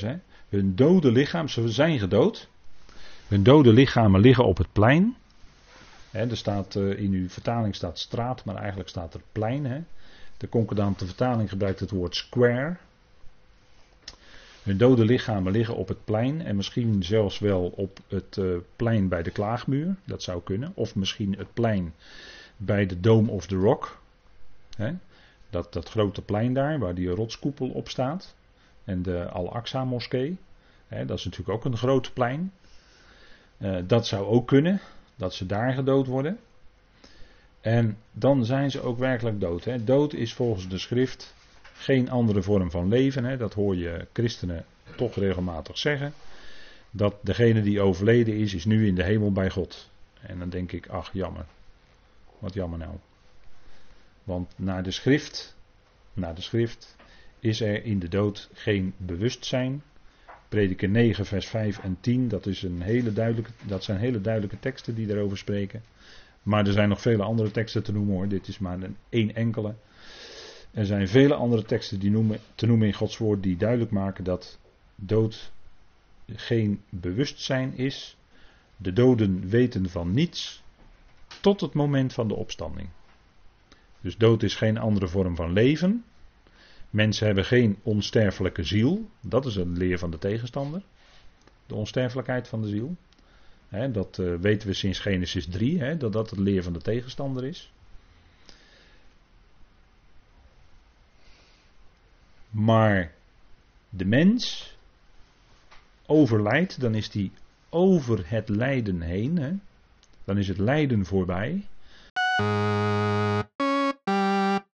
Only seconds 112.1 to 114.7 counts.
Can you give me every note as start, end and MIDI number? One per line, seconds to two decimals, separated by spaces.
112.16 112.39 78
112.39 113.41 44
113.60 113.91 61
114.07 114.57 55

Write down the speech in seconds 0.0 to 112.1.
Hè? Hun dode lichaam, ze zijn gedood. Hun dode lichamen liggen op het plein er staat, uh, in uw vertaling staat straat, maar eigenlijk staat er plein. He. De concordante vertaling gebruikt het woord square. Hun dode lichamen liggen op het plein en misschien zelfs wel op het uh, plein bij de klaagmuur. Dat zou kunnen. Of misschien het plein bij de Dome of the Rock. Dat, dat grote plein daar waar die rotskoepel op staat. En de Al-Aqsa moskee. dat is natuurlijk ook een groot plein. Uh, dat zou ook kunnen dat ze daar gedood worden. En dan zijn ze ook werkelijk dood. Hè. Dood is volgens de schrift geen andere vorm van leven. Hè. Dat hoor je christenen toch regelmatig zeggen. Dat degene die overleden is, is nu in de hemel bij God. En dan denk ik, ach jammer. Wat jammer nou. Want naar de schrift, naar de schrift is er in de dood geen bewustzijn, Prediker 9, vers 5 en 10, dat, is een hele duidelijke, dat zijn hele duidelijke teksten die daarover spreken. Maar er zijn nog vele andere teksten te noemen hoor, dit is maar een één enkele. Er zijn vele andere teksten die noemen, te noemen in Gods woord die duidelijk maken dat dood geen bewustzijn is. De doden weten van niets tot het moment van de opstanding. Dus dood is geen andere vorm van leven. Mensen hebben geen onsterfelijke ziel. Dat is een leer van de tegenstander. De onsterfelijkheid van de ziel. dat uh, weten we sinds Genesis 3, dat dat het leer van de tegenstander is. Maar de mens overlijdt, dan is die over het lijden heen. Dan is het lijden voorbij.